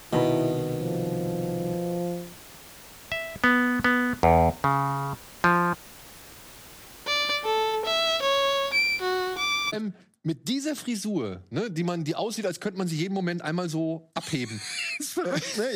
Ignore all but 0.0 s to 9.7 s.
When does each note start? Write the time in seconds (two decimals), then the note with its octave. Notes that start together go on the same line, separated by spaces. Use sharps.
0.13 C2 B2 D#3 E4 B5
0.80 F3
3.12 E5
3.44 B3
3.84 B3
4.23 E2
4.64 C#3
5.44 F3
7.07 D5
7.45 A4
7.85 E5
8.22 C#5
8.73 D7
9.02 F#4
9.38 D6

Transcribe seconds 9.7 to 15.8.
allem mit dieser Frisur, ne, die man, die aussieht, als könnte man sie jeden Moment einmal so abheben, ist verrückt, ne?